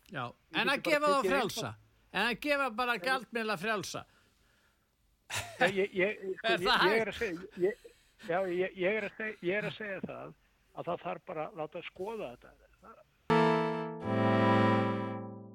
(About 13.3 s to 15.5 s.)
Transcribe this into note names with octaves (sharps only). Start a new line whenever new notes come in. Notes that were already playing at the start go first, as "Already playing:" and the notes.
Already playing: E3 A#3 E4 A4
A2 G3 C4 E4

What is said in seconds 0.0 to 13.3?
Já, en að gefa það frjálsa. En að gefa bara gjaldmiðla frjálsa. Ég, ég, ég, sko, ég er að segja, já, ég er segja, ég er að segja það að það þarf bara að láta skoða þetta.